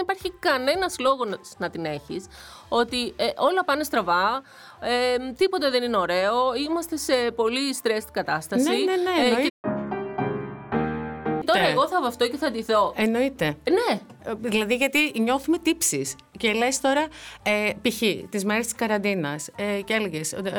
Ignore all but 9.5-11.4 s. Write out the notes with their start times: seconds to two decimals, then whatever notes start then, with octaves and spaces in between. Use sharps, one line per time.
9.64 C#2 C#3 F3 G#3 D#4 D#5
9.91 G4 G5
10.18 C#2 C#3 F3 G#3 G4 G5
10.72 D#2 D#3 A#3
11.25 D#3 A#3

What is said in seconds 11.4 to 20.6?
τώρα εγώ θα βαφτώ και θα ντυθώ. Εννοείται. Ναι. Ε, δηλαδή γιατί νιώθουμε τύψεις και λες τώρα ε, π.χ. τις μέρες της καραντίνας ε, και έλεγες